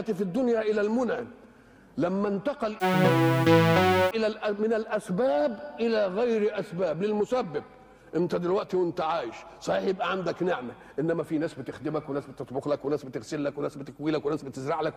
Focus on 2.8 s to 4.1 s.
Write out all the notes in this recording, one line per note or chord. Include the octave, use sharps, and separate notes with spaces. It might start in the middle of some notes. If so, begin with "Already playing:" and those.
Already playing: F#3
D#3
C3 E3
A2 E3
G2 F#3